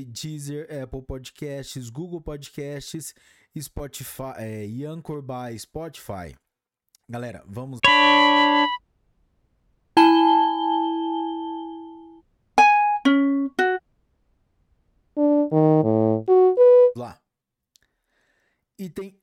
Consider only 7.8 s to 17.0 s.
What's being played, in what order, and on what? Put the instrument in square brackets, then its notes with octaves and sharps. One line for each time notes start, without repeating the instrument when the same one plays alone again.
[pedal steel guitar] D4 C#5 [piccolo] B5
[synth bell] E4 G#5 A5 G7
[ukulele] G#5
C#4
F#4
[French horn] D4
D#3
A2
F#4
B4